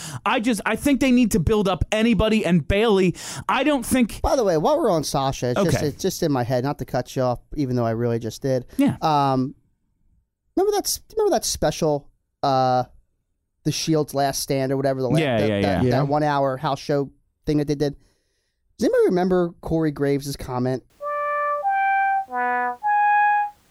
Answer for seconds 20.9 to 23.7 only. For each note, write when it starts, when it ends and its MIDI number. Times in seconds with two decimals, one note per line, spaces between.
21.01 21.63 74
21.63 22.21 79
22.30 22.69 59
22.84 23.46 80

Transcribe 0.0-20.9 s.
I just, I think they need to build up anybody, and Bayley. I don't think. By the way, while we're on Sasha, it's, just, it's just in my head, not to cut you off, even though I really just did. Yeah. Um, remember that remember that special uh the Shield's Last Stand or whatever the la- Yeah, the- yeah, that, yeah. Yeah. that one hour house show thing that they did. Does anybody remember Corey Graves' comment?